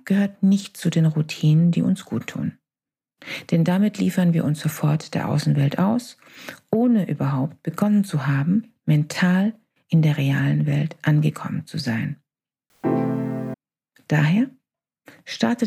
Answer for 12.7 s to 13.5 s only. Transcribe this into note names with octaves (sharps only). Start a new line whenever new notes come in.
C3 E3 A3 C4